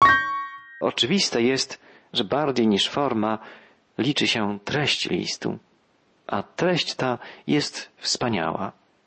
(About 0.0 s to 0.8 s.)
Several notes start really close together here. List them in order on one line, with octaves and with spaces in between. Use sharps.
C#6 A#6 G6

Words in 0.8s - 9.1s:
oczywiste jest, że bardziej niż forma liczy się treść listu. A treść ta jest wspaniała.